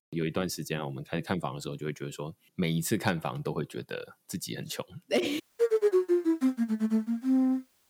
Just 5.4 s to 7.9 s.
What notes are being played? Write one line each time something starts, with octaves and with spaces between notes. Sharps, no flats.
A#4
A4
G#4
F#4
F4
E4
C4
A#3
A3
A3
A3
A#3
C4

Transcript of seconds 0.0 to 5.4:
有一段时间啊，我们开始看房的时候，就会觉得说，每一次看房都会觉得自己很穷，对，